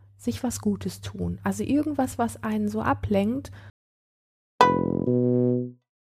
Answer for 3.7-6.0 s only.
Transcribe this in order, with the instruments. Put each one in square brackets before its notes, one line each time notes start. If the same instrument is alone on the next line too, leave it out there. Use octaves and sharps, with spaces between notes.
[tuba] F1 [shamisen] B4
[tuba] B2